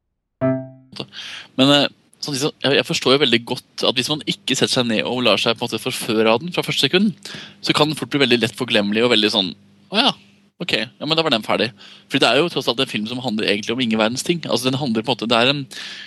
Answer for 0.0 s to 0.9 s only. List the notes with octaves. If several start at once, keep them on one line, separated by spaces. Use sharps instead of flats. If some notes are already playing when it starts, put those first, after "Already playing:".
C3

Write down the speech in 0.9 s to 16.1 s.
måte. Men eh, samtidig, jeg, forstår jo veldig godt at hvis man ikke setter seg ned og lar seg på en måte forføre av den fra første sekund, så kan den fort bli veldig lett forglemmelig og veldig sånn Å ja, ok, ja, men da var den ferdig. For det er jo tross alt en film som handler egentlig om ingen verdens ting. Altså den handler på en måte, det er en